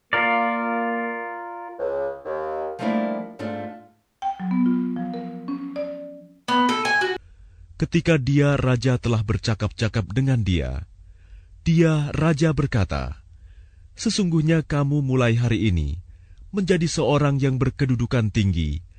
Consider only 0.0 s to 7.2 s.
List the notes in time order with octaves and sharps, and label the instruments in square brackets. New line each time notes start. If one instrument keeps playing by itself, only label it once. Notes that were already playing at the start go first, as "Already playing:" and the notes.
[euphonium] A#3 [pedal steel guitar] F4 A#4 D5
[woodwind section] C#2
D#2
[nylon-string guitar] F3 G3 A3 A#3 D4 E4
G#2 A3 D4 D#4 F4
[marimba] G5
F#3
B3
F4
F3
A#4
C#4
D5
[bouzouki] B3
A4
G#5
F#4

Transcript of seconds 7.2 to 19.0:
Ketika dia raja telah bercakap-cakap dengan dia, dia raja berkata, Sesungguhnya kamu mulai hari ini menjadi seorang yang berkedudukan tinggi